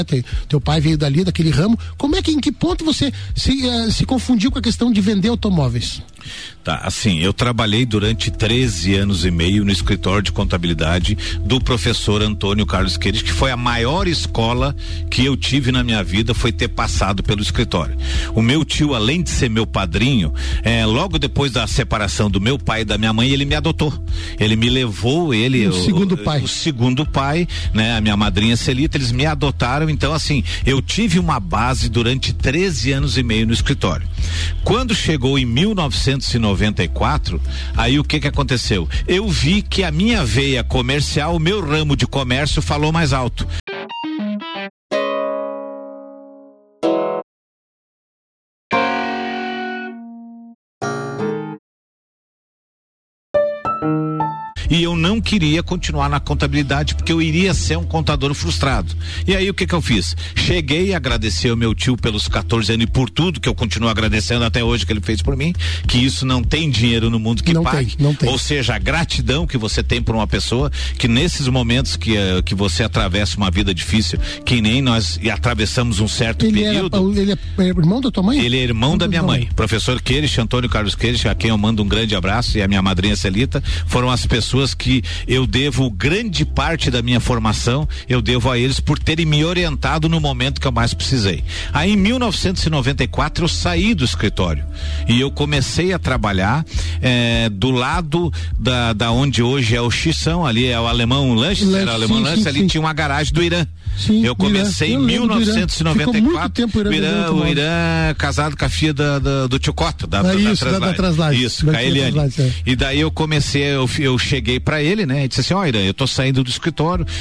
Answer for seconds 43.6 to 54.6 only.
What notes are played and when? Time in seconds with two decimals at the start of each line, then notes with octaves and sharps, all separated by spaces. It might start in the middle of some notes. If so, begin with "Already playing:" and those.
43.68 A3 G4
43.91 A#5
44.04 D#4
44.19 G#3
44.42 E4
44.55 G3
44.91 G#3 C#4 B4 D#5
46.83 E3 F#3 G#3
48.72 A#3 C#4 F#4 C5 G5
50.82 A#1 C#3 A#3
51.19 D#3 G#3 A4
53.34 D5
53.65 E6
53.82 D#3
54.20 A5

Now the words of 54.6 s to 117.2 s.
E eu não queria continuar na contabilidade porque eu iria ser um contador frustrado. E aí o que que eu fiz? Cheguei a agradecer ao meu tio pelos 14 anos e por tudo que eu continuo agradecendo até hoje que ele fez por mim, que isso não tem dinheiro no mundo que Não pague. tem, não tem. Ou seja, a gratidão que você tem por uma pessoa que nesses momentos que, eh, que você atravessa uma vida difícil, que nem nós e atravessamos um certo Ele, era, período. ele é irmão da tua mãe? Ele é irmão da minha mãe, professor Queires, Antônio Carlos Queires, a quem eu mando um grande abraço, e a minha madrinha Celita, foram as pessoas que eu devo grande parte da minha formação, eu devo a eles por terem me orientado no momento que eu mais precisei. Aí em 1994 eu saí do escritório e eu comecei a trabalhar eh, do lado da, da onde hoje é o Xissão, ali é o Alemão Lanches, Lanches, era o Alemão sim, Lanches, sim, ali sim. tinha uma garagem do Irã. Sim, eu comecei em 1994. Muito tempo o Irã, o Irã casado com a filha da, da, do Tio Cota, da, é isso, da, da Translate. Isso, com a Eliane. É. E daí eu comecei, eu, eu cheguei para ele, né? E disse assim, ó, oh, Irã, eu tô saindo do escritório,